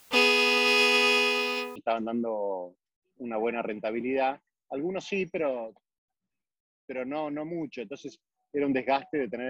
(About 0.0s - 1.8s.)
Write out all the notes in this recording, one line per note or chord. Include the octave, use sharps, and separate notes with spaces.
B3 G#4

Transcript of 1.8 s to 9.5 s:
estaban dando una buena rentabilidad algunos sí, pero, pero no, no mucho. Entonces era un desgaste de tener